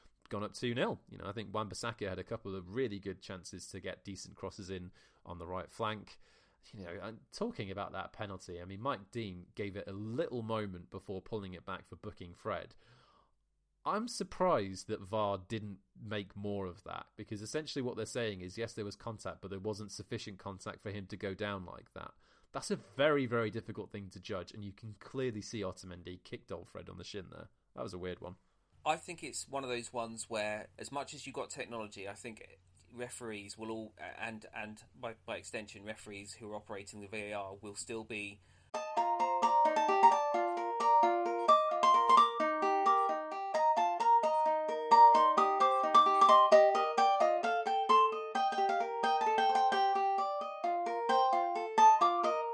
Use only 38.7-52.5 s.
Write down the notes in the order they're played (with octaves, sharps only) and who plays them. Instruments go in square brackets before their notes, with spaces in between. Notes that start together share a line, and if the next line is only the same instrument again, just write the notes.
[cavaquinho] D#5 A5
F4 A#5
C5 A#5
D5 A#5
D#4
A5
G4
A#5
D5 A5
F4
A#4
D5 A#5
F4
A#4
D#5 D6
F4
C6
A#4
C6
A#4 D6
D#4
G4
A#4 D6
D#4
G4
D#5 A#5
F4 A5
A#4 A#5
D#5 A#5
D#4
A#4
D5 A#5
D#4 C6
G4 D#6
C5 D6
D#4
D6
G4
D6
D#5 C6
G4 D#5
A#4 D#5
D5 G5
F4 D#5
A4 F5
A4 G5
A4 C6
D#5
D#5 G5
G5
G4
F5
A#4
D#5 G5
A5
A4
G5
C5
G5
G4 G5
G4
D5
D#5
F4
A#4
C5 G5
F4
A4
D#5 A5
F4 D6
A#4 D#5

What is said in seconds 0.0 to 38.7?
gone up 2 0. You know, I think Wan-Bissaka had a couple of really good chances to get decent crosses in on the right flank. You know, and talking about that penalty, I mean, Mike Dean gave it a little moment before pulling it back for booking Fred. I'm surprised that VAR didn't make more of that because essentially what they're saying is yes, there was contact, but there wasn't sufficient contact for him to go down like that. That's a very, very difficult thing to judge, and you can clearly see Otamendi kicked old Fred on the shin there. That was a weird one. I think it's one of those ones where, as much as you've got technology, I think referees will all, and and by, by extension, referees who are operating the VAR will still be